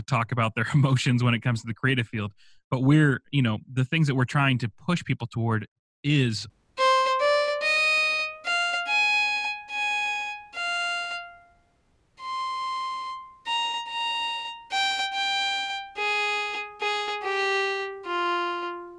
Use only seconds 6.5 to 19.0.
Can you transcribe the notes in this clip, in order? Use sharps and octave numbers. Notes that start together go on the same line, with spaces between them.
C5
D5
D#5
F5
G#5
G#5
F5
C6
A#5
A#5
G5
G5
G#4
G#4
G4
F4